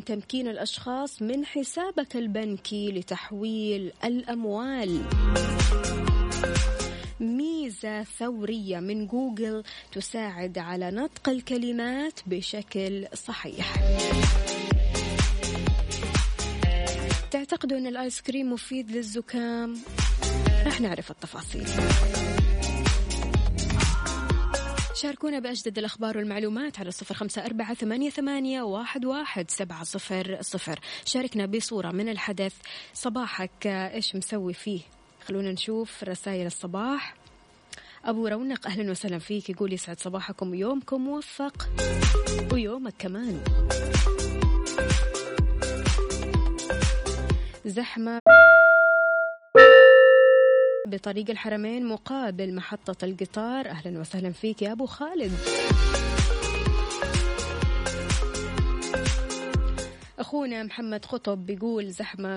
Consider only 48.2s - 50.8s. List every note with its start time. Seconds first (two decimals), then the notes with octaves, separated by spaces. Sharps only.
48.26 E5 F6
49.55 A#4 C5 E6 A6 A#6 F7